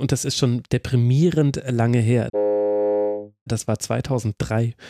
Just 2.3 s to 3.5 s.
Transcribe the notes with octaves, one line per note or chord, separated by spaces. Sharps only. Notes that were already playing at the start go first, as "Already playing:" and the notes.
G#2